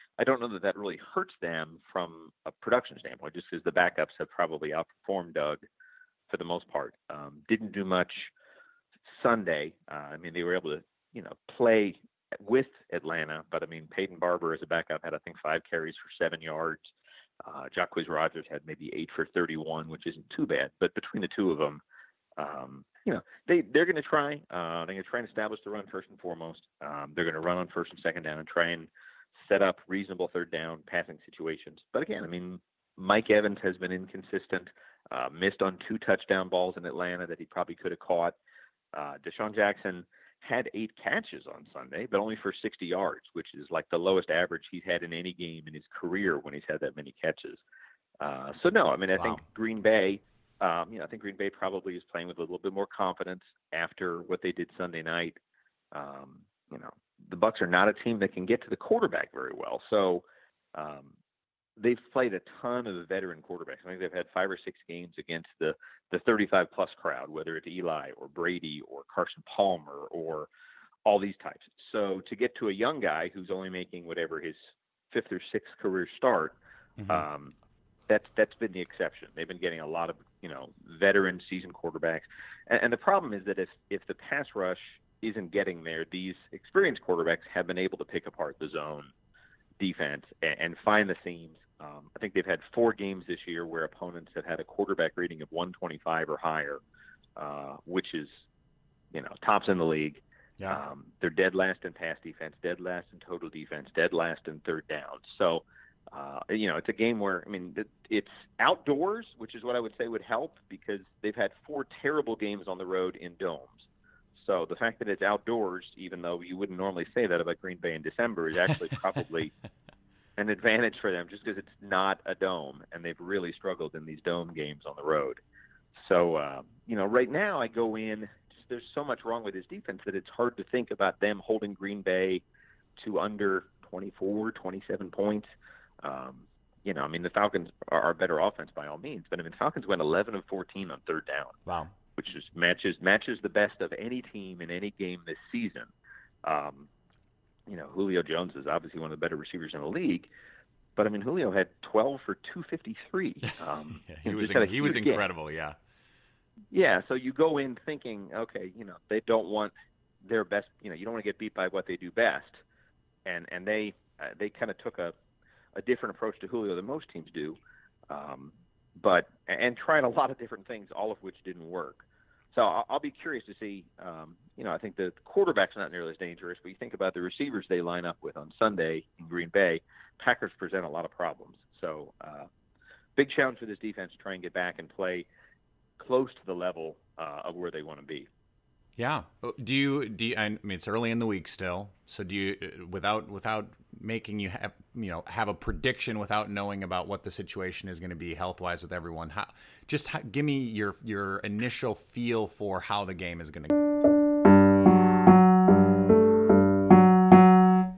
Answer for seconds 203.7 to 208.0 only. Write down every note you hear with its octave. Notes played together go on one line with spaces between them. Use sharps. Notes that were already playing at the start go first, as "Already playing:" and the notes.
Already playing: D4
D4
G2
F#3
F#3
G2
A3
G2
F#3
F#3